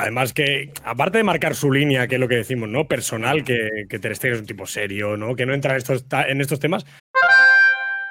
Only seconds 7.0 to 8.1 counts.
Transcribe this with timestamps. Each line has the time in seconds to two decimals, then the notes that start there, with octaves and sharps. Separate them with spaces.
7.16 C5
7.22 F5
7.28 G5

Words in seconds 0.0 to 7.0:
Además que, aparte de marcar su línea, que es lo que decimos, ¿no? Personal, que, que Ter Stegen es un tipo serio, ¿no? Que no entra en estos, ta- en estos temas.